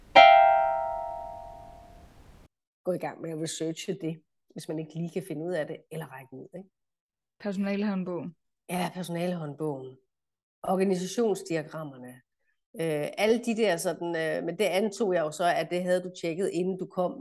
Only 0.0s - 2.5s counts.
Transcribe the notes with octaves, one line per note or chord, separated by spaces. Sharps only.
E5 F5 G5 A#5